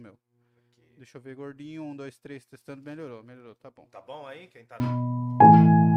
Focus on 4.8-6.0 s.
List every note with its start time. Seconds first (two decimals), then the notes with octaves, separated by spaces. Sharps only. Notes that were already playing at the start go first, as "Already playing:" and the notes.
Already playing: B2 B5
5.40 A2 E3 G#5